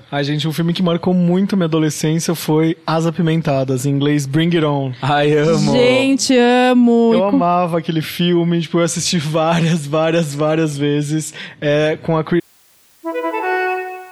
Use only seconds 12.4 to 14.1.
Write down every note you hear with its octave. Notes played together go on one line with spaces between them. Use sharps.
E4
B4
E4
A4
F#4